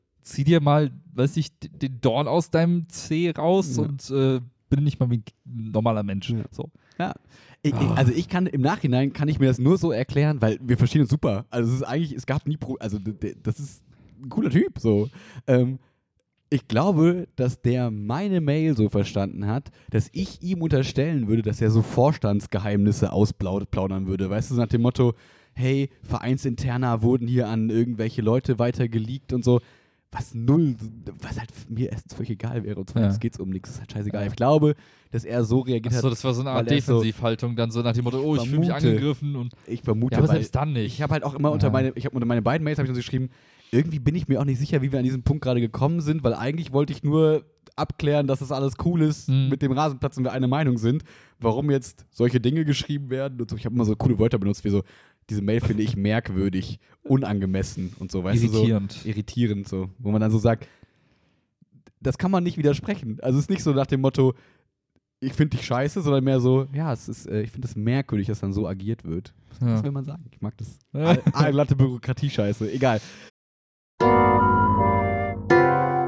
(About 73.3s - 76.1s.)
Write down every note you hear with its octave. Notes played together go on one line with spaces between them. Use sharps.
G#1 F#2 A#3 B3 F#4 D5 F5 B5
F#4 F6
G4 D5 F5
C#3 C4 F4 G4 B4 C5 F#5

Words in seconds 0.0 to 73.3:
zieh dir mal, weiß ich, den Dorn aus deinem Zeh raus Ja. und äh, bin nicht mal wie ein normaler Mensch. Ja. So. Ja. Ich, ich, also ich kann im Nachhinein kann ich mir das nur so erklären, weil wir verstehen uns super. Also es ist eigentlich, es gab nie Pro, also das ist ein cooler Typ so. Ähm, ich glaube, dass der meine Mail so verstanden hat, dass ich ihm unterstellen würde, dass er so Vorstandsgeheimnisse ausplaudern würde. Weißt du, nach dem Motto, hey, Vereinsinterner wurden hier an irgendwelche Leute weiter geleakt und so. Was null, was halt mir erstens völlig egal wäre. Und zweitens Ja. geht's um nichts, ist halt scheißegal. Ja. Ich glaube, dass er so reagiert Achso, hat. das war so eine Art Defensivhaltung, dann so nach dem Motto, oh, ich fühle mich angegriffen und. Ich vermute, Ja, aber selbst dann nicht. ich habe halt auch immer unter meine, ich habe unter meine beiden Mails habe ich so geschrieben, irgendwie bin ich mir auch nicht sicher, wie wir an diesen Punkt gerade gekommen sind, weil eigentlich wollte ich nur abklären, dass das alles cool ist Mhm. mit dem Rasenplatz und wir eine Meinung sind. Warum jetzt solche Dinge geschrieben werden und so. Ich habe immer so coole Wörter benutzt, wie so, diese Mail finde ich merkwürdig, unangemessen und so, weißt Irritierend. du so. Irritierend, so. Wo man dann so sagt, das kann man nicht widersprechen. Also es ist nicht so nach dem Motto, ich finde dich scheiße, sondern mehr so, ja, es ist, äh, ich finde es merkwürdig, dass dann so agiert wird. Ja. Was will man sagen? Ich mag das. All- Allglatte Bürokratie-Scheiße, egal.